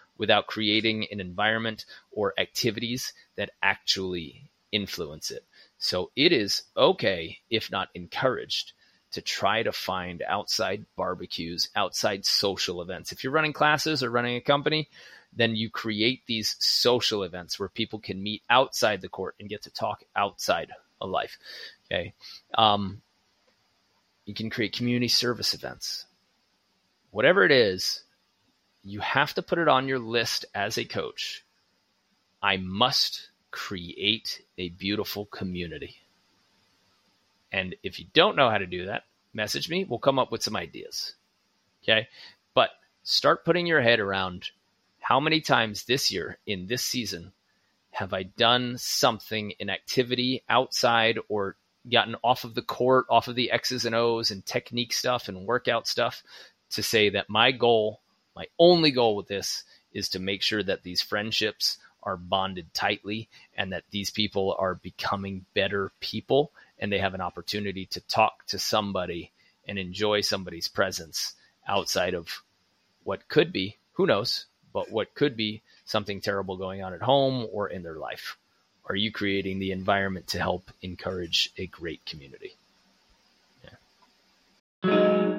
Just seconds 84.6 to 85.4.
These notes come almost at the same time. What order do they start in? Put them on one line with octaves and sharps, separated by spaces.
F#3 G#3 D#4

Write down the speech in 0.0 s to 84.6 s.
without creating an environment or activities that actually influence it. So it is okay, if not encouraged, to try to find outside barbecues, outside social events. If you're running classes or running a company, then you create these social events where people can meet outside the court and get to talk outside of life. Okay. Um, You can create community service events. Whatever it is, you have to put it on your list as a coach. I must create a beautiful community. And if you don't know how to do that, message me. We'll come up with some ideas. Okay. But start putting your head around how many times this year in this season have I done something, an activity outside or gotten off of the court, off of the X's and O's and technique stuff and workout stuff to say that my goal, my only goal with this is to make sure that these friendships are bonded tightly and that these people are becoming better people and they have an opportunity to talk to somebody and enjoy somebody's presence outside of what could be, who knows, but what could be something terrible going on at home or in their life. Are you creating the environment to help encourage a great community?